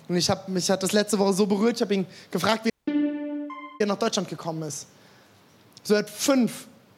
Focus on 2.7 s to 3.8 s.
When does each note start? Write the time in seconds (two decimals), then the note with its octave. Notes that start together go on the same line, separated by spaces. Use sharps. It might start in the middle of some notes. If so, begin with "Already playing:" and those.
2.87 D4
3.50 C6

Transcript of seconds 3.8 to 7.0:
er nach Deutschland gekommen ist. Suhel hat fünf